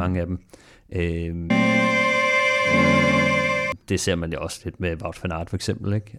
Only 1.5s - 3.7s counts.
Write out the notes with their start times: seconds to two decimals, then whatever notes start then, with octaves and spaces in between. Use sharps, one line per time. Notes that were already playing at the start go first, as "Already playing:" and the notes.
Already playing: A#2 F#3 A3 C4 C5 D5
2.65 F2 D3 G3 A#3 C#4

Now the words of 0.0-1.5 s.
mange af dem. Øh,